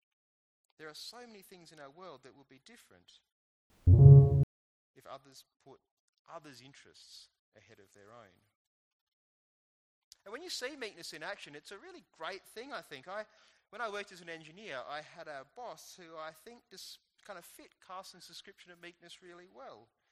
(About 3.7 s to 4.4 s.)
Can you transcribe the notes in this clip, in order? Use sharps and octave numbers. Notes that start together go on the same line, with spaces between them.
F2
A#2
C#3